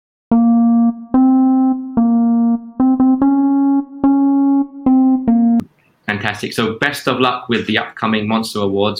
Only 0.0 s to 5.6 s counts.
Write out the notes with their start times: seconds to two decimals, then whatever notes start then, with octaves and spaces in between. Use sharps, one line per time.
0.31 A#3
1.14 C4
1.97 A#3
2.80 C4
3.00 C4
3.22 C#4
4.04 C#4
4.86 C4
5.28 A#3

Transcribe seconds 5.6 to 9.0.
Fantastic. So best of luck with the upcoming monster awards.